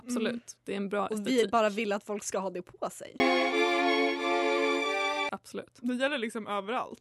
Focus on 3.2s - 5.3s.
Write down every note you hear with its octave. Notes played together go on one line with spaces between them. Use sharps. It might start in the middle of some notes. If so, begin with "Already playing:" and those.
Already playing: C4 F4 G#4 C#6
C#4 F4 A4 D6
C#6
C#4 F4 A4 D6
D4 G4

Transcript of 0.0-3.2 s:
Absolut, det är en bra Och vi estetik. bara vill att folk ska ha det på sig.